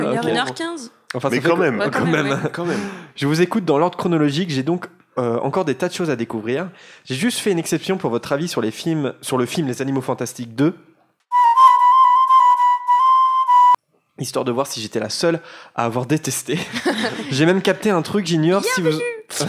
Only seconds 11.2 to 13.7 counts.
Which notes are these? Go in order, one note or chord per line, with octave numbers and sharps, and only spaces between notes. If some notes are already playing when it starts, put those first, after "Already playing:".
B5
A#5
C6
B5
B5
C6
B5
C6
C6
B5
B5
B5
C6
B5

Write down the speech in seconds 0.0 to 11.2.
Ah, Une heure, une heure quinze. Enfin, Mais ça quand même. Ouais, quand quand même, même. ouais. Quand même. Je vous écoute dans l'ordre chronologique. J'ai donc euh, encore des tas de choses à découvrir. J'ai juste fait une exception pour votre avis sur les films, sur le film Les Animaux Fantastiques 2,